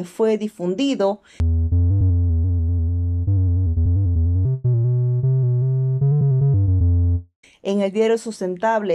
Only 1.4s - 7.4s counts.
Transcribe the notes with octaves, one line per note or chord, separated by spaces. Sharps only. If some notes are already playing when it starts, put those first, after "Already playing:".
Already playing: E2
F2
G2
F#2
F2
E2
F#2
F2
E2
F2
E2
F2
G2
F#2
F2
F#2
E2
E2
F2
G2
F2
E2
F2
F#2
C3
B2
A#2
B2
C3
B2
C3
C#3
D3
C#3
C3
C#3
G2
F#2
F2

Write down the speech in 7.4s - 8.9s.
en el Diario Sustentable